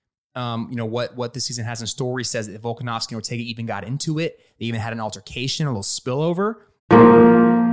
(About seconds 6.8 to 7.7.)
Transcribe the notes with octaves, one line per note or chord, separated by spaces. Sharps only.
F3 A#3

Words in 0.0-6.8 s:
um, you know what what this season has in store. He says that Volkanovski and Ortega even got into it. They even had an altercation, a little spillover.